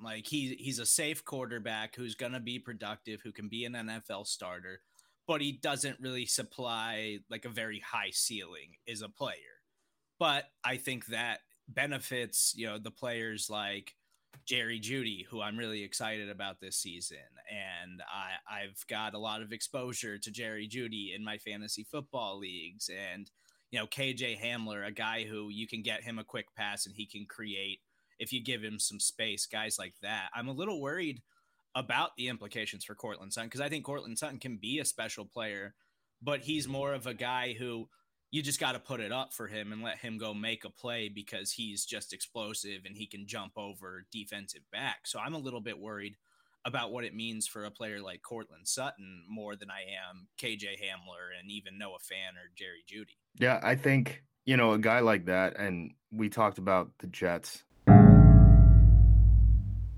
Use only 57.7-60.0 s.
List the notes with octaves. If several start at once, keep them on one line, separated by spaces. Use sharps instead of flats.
A1 G2 C#3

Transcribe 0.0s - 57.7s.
Like he he's a safe quarterback who's going to be productive, who can be an NFL starter, but he doesn't really supply like a very high ceiling as a player. But I think that benefits, you know, the players like Jerry Jeudy, who I'm really excited about this season. And I, I've got a lot of exposure to Jerry Jeudy in my fantasy football leagues. And, you know, KJ Hamler, a guy who you can get him a quick pass and he can create if you give him some space, guys like that. I'm a little worried about the implications for Courtland Sutton because I think Courtland Sutton can be a special player, but he's more of a guy who you just got to put it up for him and let him go make a play because he's just explosive and he can jump over defensive back. So I'm a little bit worried about what it means for a player like Courtland Sutton more than I am KJ Hamler and even Noah Fant or Jerry Jeudy. Yeah, I think, you know, a guy like that, and we talked about the Jets